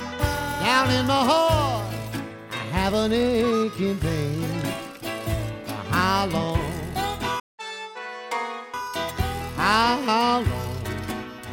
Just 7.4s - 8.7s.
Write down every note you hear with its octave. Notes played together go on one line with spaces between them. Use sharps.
G3 A4 A5
A3 F#4 B4
A#3 B3 F#4 G#4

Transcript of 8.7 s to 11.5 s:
How, how long?